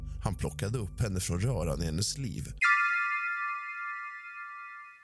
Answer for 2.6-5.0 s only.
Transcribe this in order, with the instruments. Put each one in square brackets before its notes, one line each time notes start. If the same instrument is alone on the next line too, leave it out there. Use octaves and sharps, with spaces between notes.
[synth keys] D6 F6 A6 B6 C7 D#7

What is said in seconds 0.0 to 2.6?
Han plockade upp henne från röran i hennes liv